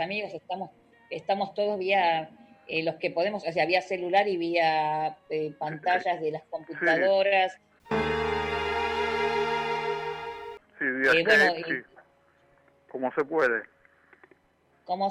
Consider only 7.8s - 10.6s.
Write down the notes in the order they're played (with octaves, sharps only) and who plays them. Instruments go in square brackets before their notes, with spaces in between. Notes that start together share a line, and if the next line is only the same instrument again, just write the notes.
[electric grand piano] D#2 [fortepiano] A3 [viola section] G#4 F5 [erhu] A#4